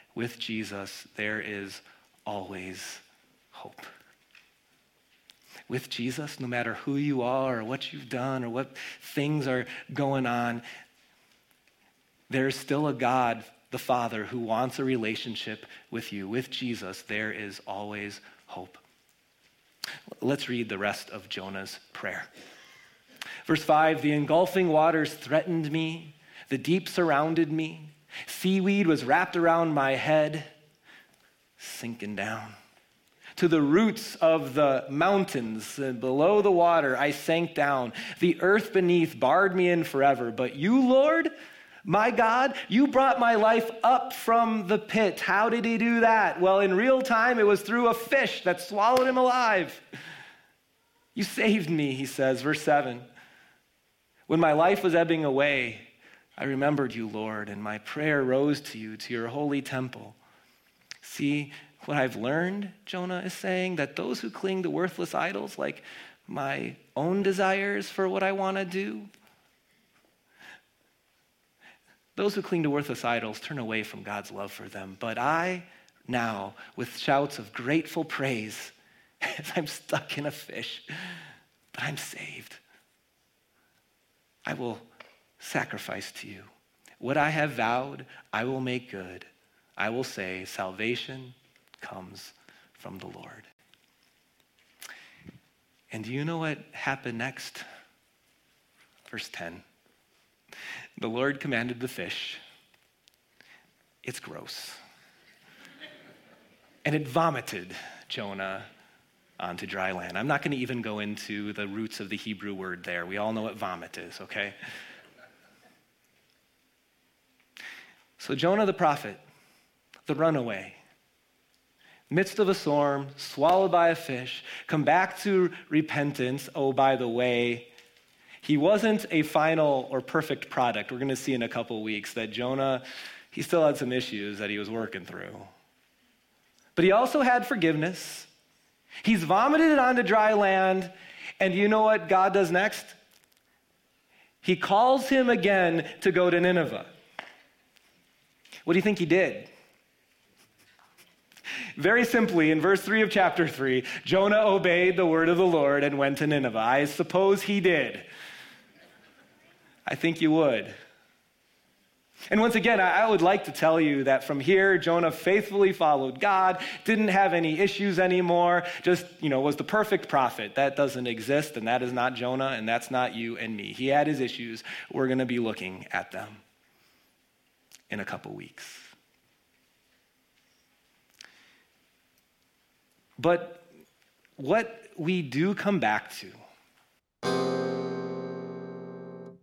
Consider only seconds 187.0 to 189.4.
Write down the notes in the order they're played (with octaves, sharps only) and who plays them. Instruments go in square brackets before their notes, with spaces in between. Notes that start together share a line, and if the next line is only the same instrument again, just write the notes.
[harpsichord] A#1 C3 B3 C5 D#6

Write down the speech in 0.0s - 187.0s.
with Jesus, there is always hope. With Jesus, no matter who you are or what you've done or what things are going on, there's still a God, the Father, who wants a relationship with you. With Jesus, there is always hope. Let's read the rest of Jonah's prayer. Verse 5 The engulfing waters threatened me the deep surrounded me. Seaweed was wrapped around my head, sinking down. To the roots of the mountains and below the water, I sank down. The earth beneath barred me in forever. But you, Lord, my God, you brought my life up from the pit. How did he do that? Well, in real time, it was through a fish that swallowed him alive. You saved me, he says, verse 7. When my life was ebbing away, I remembered you, Lord, and my prayer rose to you, to your holy temple. See what I've learned, Jonah is saying, that those who cling to worthless idols, like my own desires for what I want to do, those who cling to worthless idols turn away from God's love for them. But I, now, with shouts of grateful praise, as I'm stuck in a fish, but I'm saved. I will sacrifice to you. What I have vowed, I will make good. I will say, Salvation comes from the Lord. And do you know what happened next? Verse 10. The Lord commanded the fish, it's gross. And it vomited Jonah onto dry land. I'm not going to even go into the roots of the Hebrew word there. We all know what vomit is, okay? So Jonah the prophet, the runaway, midst of a storm, swallowed by a fish, come back to repentance. Oh, by the way, he wasn't a final or perfect product. We're going to see in a couple weeks that Jonah, he still had some issues that he was working through. But he also had forgiveness. He's vomited it onto dry land. And you know what God does next? He calls him again to go to Nineveh. What do you think he did? Very simply, in verse 3 of chapter 3, Jonah obeyed the word of the Lord and went to Nineveh. I suppose he did. I think you would. And once again, I would like to tell you that from here, Jonah faithfully followed God, didn't have any issues anymore, just, you know, was the perfect prophet. That doesn't exist, and that is not Jonah, and that's not you and me. He had his issues. We're going to be looking at them in a couple weeks. But what we do come back to